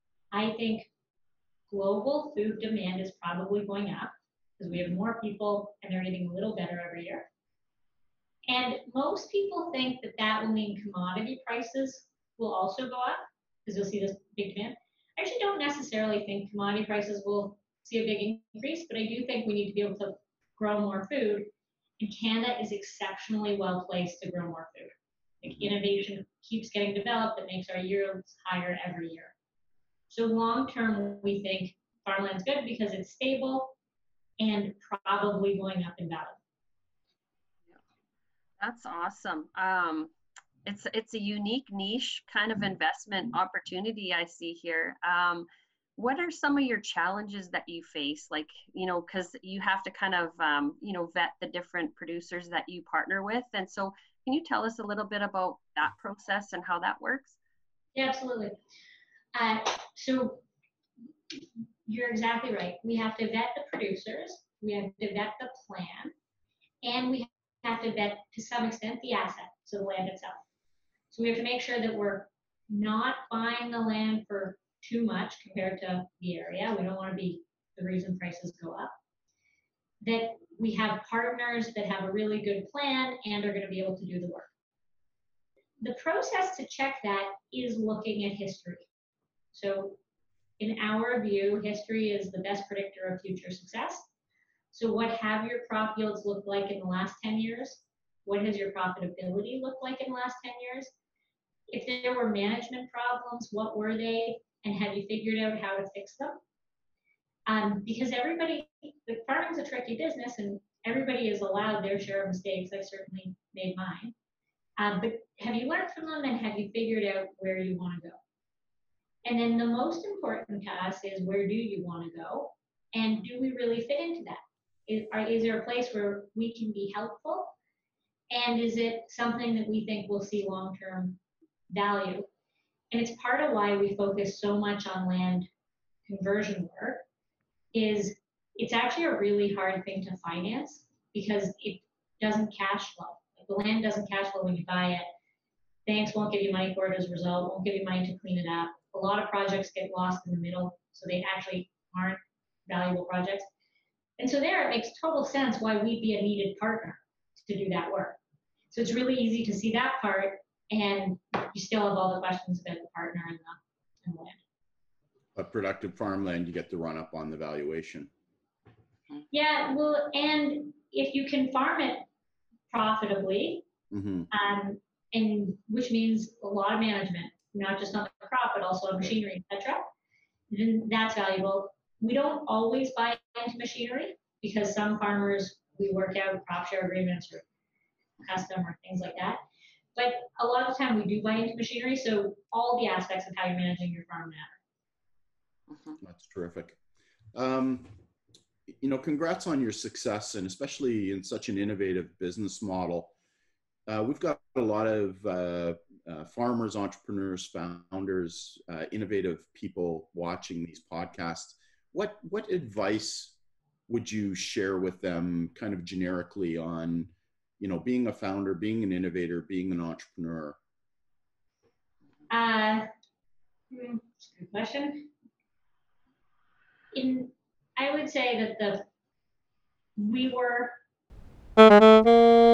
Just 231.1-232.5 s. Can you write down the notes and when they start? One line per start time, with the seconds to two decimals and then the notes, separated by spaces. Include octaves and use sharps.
231.58 A3
231.70 G#3
231.80 A3
232.06 A#3